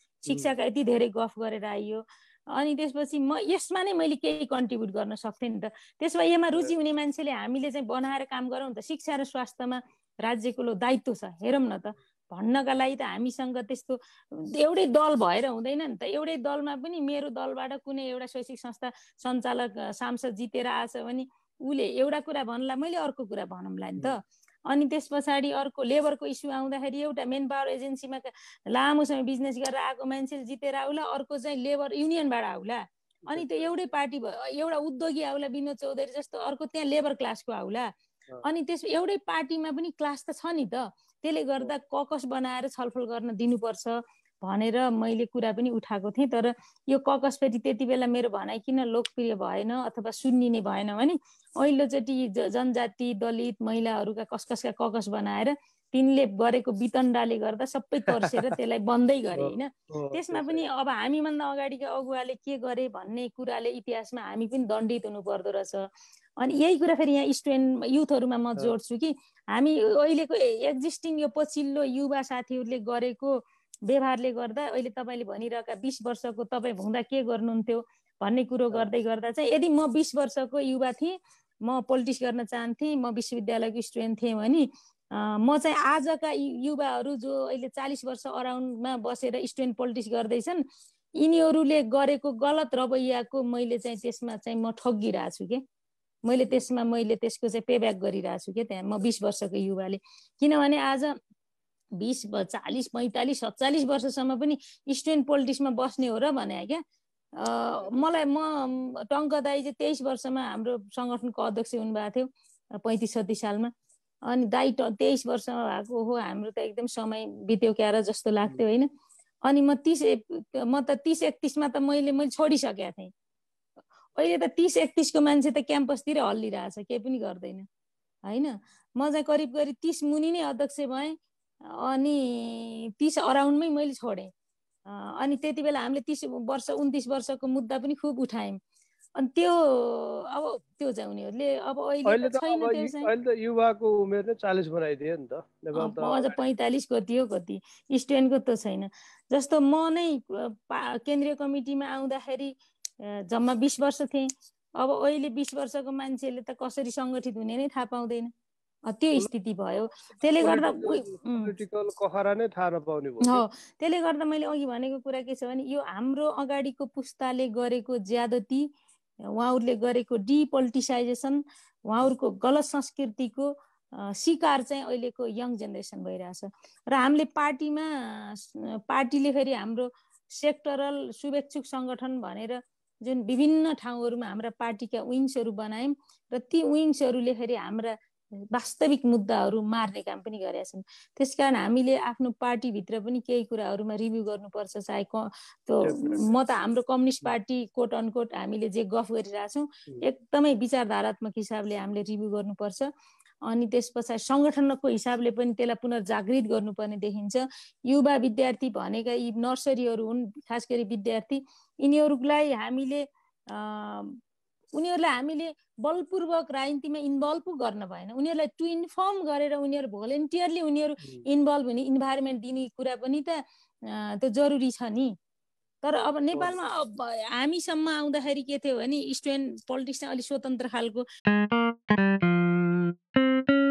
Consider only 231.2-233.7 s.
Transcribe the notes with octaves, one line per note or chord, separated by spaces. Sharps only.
G#3
A#3
G#3
G3
F3
C4
C#4